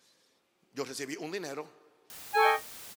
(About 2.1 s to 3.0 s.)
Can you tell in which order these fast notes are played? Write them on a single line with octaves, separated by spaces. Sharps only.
G#5 A4 C#6 G5 D#5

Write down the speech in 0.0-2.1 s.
yo recibí un dinero